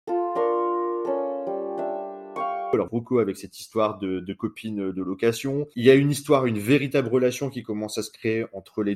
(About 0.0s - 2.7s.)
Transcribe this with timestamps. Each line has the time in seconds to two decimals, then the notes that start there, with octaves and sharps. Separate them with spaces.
0.07 F4 A4
0.35 D4 A#4 C6 C#6
1.05 C#4 A4
1.47 G3
1.78 D4 E5
2.36 F5 G5 C#6